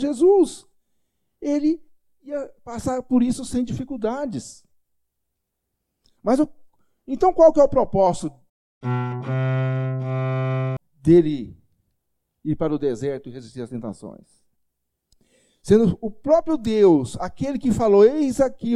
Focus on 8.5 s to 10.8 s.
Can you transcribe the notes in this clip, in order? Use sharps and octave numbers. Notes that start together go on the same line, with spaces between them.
B2
C3
C3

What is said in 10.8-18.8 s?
dele ir para o deserto e resistir às tentações? Sendo o próprio Deus, aquele que falou: Eis aqui